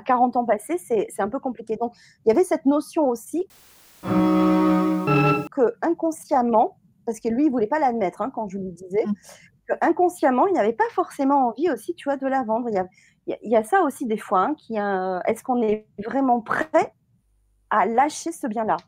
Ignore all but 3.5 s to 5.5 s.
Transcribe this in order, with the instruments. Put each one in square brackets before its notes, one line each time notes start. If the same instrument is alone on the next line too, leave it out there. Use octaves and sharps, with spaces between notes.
[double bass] F#3 D#4
[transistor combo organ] D3 G#4 E6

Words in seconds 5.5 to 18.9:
que inconsciemment, parce que lui, il voulait pas l'admettre hein, quand je lui disais. Mm. Inconsciemment, il n'avait pas forcément envie aussi, tu vois, de la vendre. Il y a, ça aussi des fois. Hein, qui Est-ce qu'on est vraiment prêt à lâcher ce bien-là?